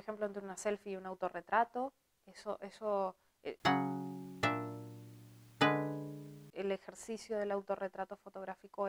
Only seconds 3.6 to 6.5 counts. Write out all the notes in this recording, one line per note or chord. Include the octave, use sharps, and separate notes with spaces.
C#3 F#3 F#5
A#2 D4 E5
D3 G#3 B4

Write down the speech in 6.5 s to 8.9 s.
el ejercicio del autorretrato fotográfico